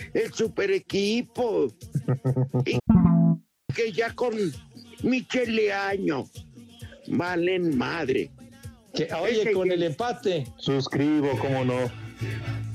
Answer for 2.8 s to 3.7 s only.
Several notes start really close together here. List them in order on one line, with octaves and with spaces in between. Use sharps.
A3 F3 C4 E3